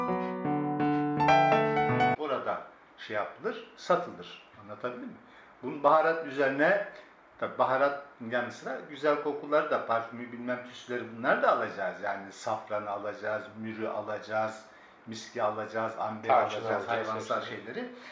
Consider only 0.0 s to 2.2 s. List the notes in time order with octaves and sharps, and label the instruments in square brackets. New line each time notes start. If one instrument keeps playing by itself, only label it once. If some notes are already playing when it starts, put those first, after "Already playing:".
Already playing: [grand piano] B3 B5 D6
F#3
D3
D3
D3 A5
E5 G5
A3 E5
F#5
B2
F#5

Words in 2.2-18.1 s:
Orada şey yapılır, satılır. Anlatabildim mi? Bunun baharat üzerine Tabi baharat yanı sıra güzel kokuları da parfümü bilmem tüsleri bunlar da alacağız. Yani safranı alacağız, mürü alacağız, miski alacağız, amber Tarçın alacağız, hayvansal şeyleri.